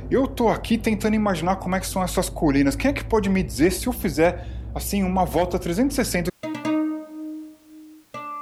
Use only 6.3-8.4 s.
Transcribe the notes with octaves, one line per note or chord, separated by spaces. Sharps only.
D#4
D4
D#4
D4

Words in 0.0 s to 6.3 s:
Eu tô aqui tentando imaginar como é que são essas colinas. Quem é que pode me dizer se eu fizer assim uma volta 360?